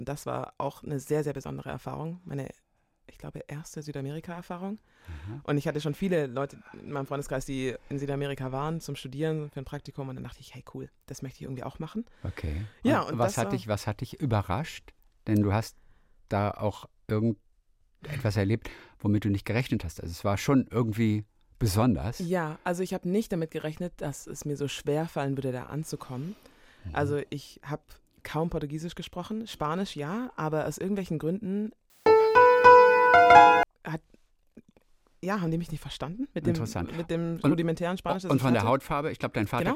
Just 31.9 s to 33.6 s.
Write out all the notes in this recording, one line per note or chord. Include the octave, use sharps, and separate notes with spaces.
A4
B4
B4
F5
F5
G#5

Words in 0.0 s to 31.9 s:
Und das war auch eine sehr, sehr besondere Erfahrung. Meine ich glaube, erste Südamerika-Erfahrung. Mhm. Und ich hatte schon viele Leute in meinem Freundeskreis, die in Südamerika waren zum Studieren, für ein Praktikum. Und dann dachte ich, hey cool, das möchte ich irgendwie auch machen. Okay. Ja, und, und was, hat dich, was hat dich überrascht? Denn du hast da auch irgendetwas erlebt, womit du nicht gerechnet hast. Also es war schon irgendwie besonders. Ja, also ich habe nicht damit gerechnet, dass es mir so schwer fallen würde, da anzukommen. Mhm. Also ich habe kaum Portugiesisch gesprochen, Spanisch ja, aber aus irgendwelchen Gründen